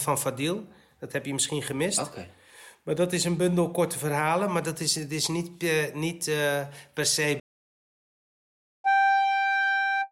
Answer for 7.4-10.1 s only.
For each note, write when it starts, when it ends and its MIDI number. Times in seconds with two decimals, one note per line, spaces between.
8.86 10.01 79